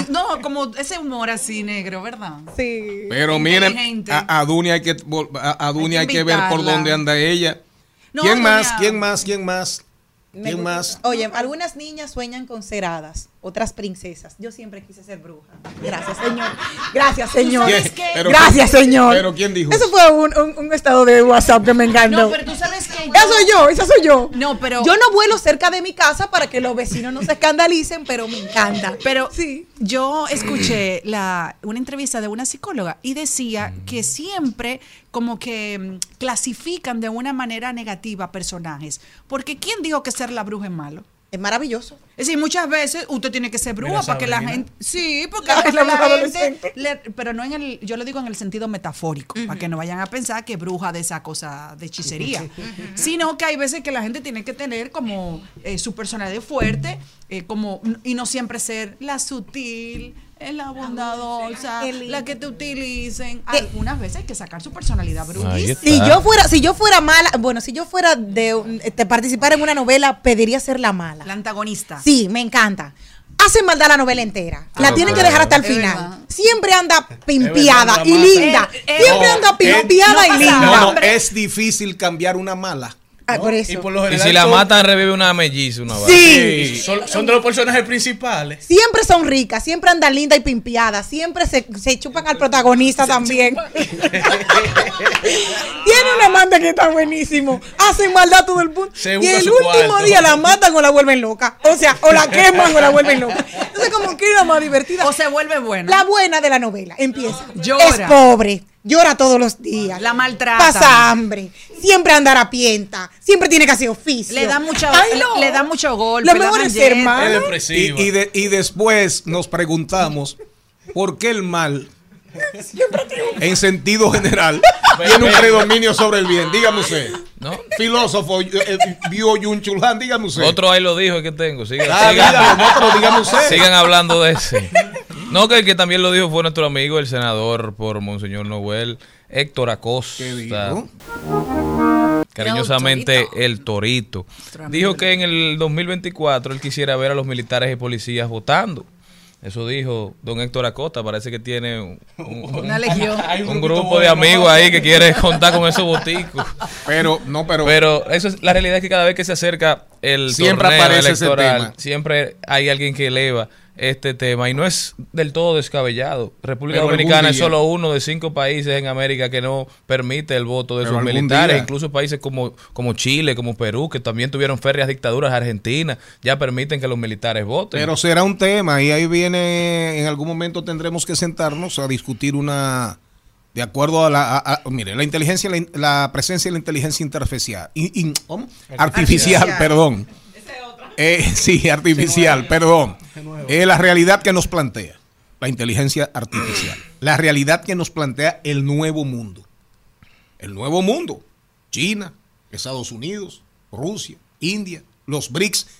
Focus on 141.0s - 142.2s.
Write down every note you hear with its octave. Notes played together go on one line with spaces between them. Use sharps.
A#4
D#2
G#4
D#2 C4
D#4
A#3 D#4
D#3